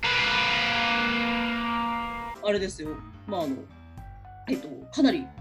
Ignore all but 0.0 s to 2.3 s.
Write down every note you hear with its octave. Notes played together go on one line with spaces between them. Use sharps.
A#3 B4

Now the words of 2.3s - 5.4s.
あれですよ、まああの、えっと、かなり